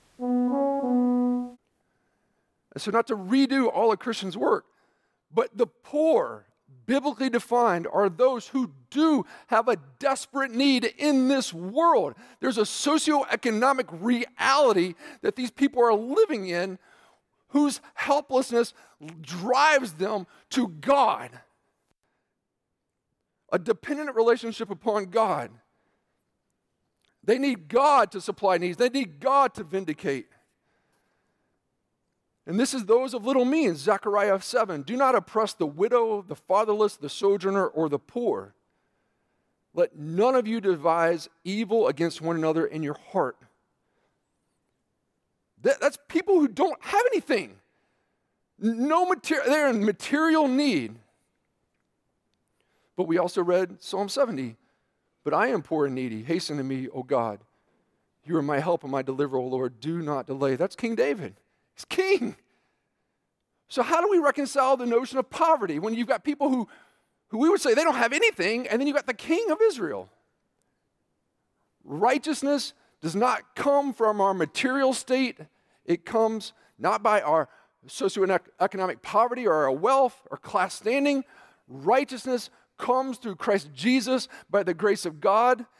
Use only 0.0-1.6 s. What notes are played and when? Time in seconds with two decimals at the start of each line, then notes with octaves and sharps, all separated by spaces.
0.21 B3
0.51 C#4
0.83 B3